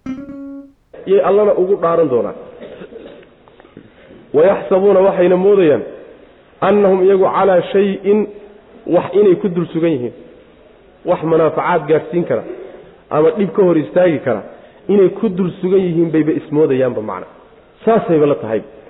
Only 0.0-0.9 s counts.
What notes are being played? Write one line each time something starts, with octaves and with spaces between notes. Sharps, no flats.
C4
C#4
C#4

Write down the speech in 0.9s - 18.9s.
yay allana ugu dhaaran doonaan. Wayaxsabuuna waxayna moodayaan annahum iyagu calaa shayin wax inay ku dul sugan yihiin. Wax manaafacaad gaadhsiin kara ama dhib ka hor istaagi kara. Inay ku dul sugan yihiin bayba ismoodayaanba macna. Saasayba la tahay.